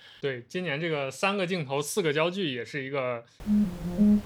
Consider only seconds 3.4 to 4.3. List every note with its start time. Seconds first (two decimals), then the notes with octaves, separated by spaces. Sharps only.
3.46 G#3
3.64 F3
3.81 F3
3.98 G#3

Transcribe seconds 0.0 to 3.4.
对，今年这个三个镜头四个焦距也是一个